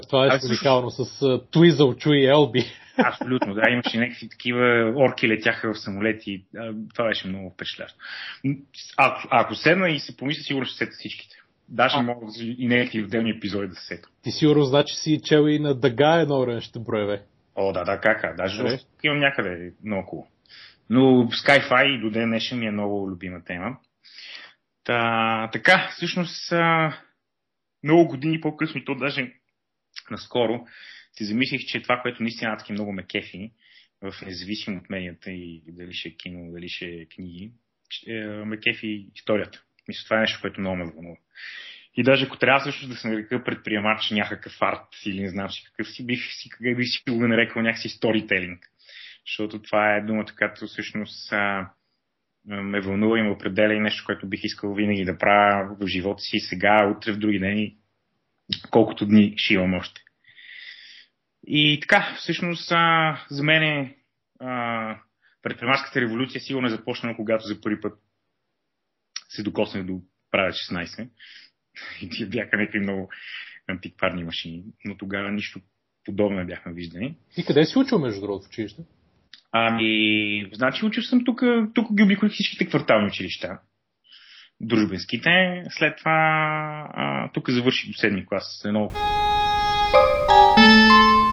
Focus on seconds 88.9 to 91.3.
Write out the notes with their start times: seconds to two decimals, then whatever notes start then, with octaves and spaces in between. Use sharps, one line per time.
88.95 G#4
89.94 C5 D5 D#6
90.28 G4 G#5 A#5
90.57 A3 A4
90.90 C6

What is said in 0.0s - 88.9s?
това е уникално с uh, Твизъл, Чуи Елби. Абсолютно, да. Имаше някакви такива орки летяха в самолети. Това беше много впечатлящо. А, ако седна и се помисля, сигурно ще сета всичките. Даже а. мога и някакви отделни епизоди да се сета. Ти сигурно значи си чел и на Дага едно време ще броеве. О, да, да, как? Даже е. имам някъде много хубаво. Но Sky-Fi до ден днешен ми е много любима тема. Та, така, всъщност, много години по-късно, и то даже наскоро, си замислих, че това, което наистина таки много ме кефи, в независимо от медията и дали ще е кино, дали ще е книги, е, ме кефи историята. Мисля, това е нещо, което много ме вълнува. И даже ако трябва също да се нарека предприемач някакъв арт или не знам си какъв си, бих си, бих си го нарекал някакси сторителинг. Защото това е думата, която всъщност а, ме вълнува и ме определя и нещо, което бих искал винаги да правя в живота си сега, утре, в други дни, колкото дни ще имам още. И така, всъщност, а, за мен е, предприемаческата революция сигурно е започнала, когато за първи път се докоснах до правя 16. И тия бяха някакви много антикварни машини, но тогава нищо подобно бяхме виждали. И къде си учил, между другото, в училище? Ами, значи учил съм тук, тук ги обиколих всичките квартални училища. Дружбенските. След това а, тук завърших до седми клас, едно,